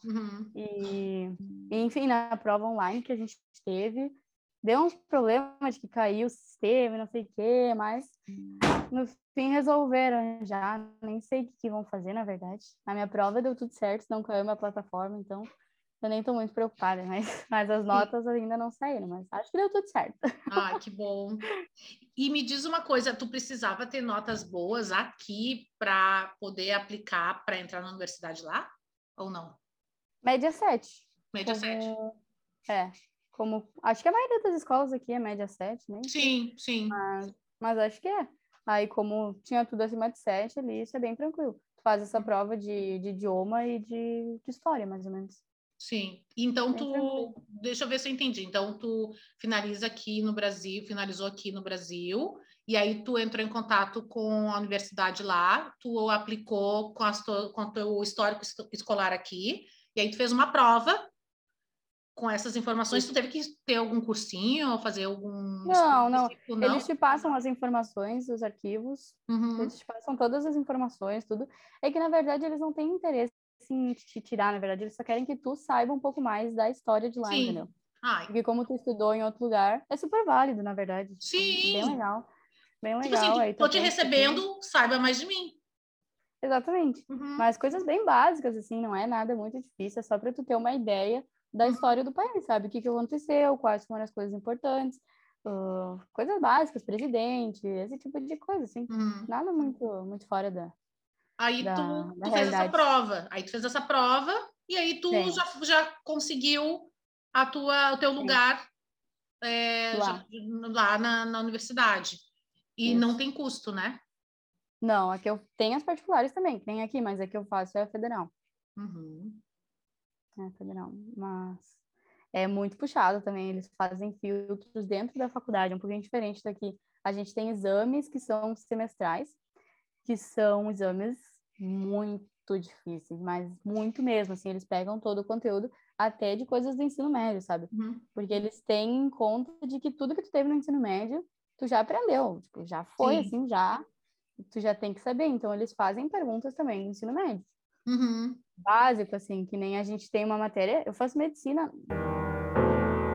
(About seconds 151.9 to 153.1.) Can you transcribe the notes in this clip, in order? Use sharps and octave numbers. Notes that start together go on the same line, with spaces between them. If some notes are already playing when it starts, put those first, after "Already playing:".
Already playing: E2 D#3 G3
E2 B2 A3 C4